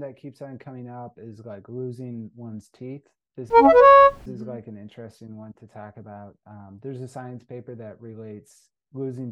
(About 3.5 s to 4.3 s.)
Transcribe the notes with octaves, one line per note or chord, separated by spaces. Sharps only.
A#4
C#4
E5
B4
C#5